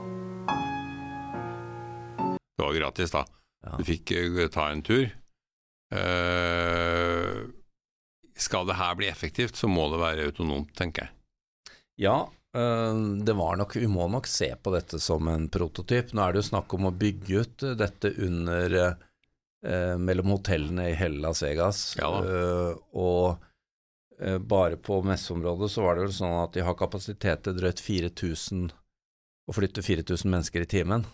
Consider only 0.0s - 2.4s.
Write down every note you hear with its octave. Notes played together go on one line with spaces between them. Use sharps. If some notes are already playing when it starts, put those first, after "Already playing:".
Already playing: A#2 F#3 C6
E2 C#3 E3 G#5
A#2 F3
C#3 F#3 A5